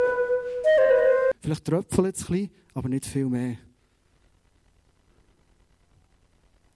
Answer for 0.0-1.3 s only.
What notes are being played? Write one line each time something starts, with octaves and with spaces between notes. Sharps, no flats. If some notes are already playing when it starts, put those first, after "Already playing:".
Already playing: B4
D#5
C5
B4
C5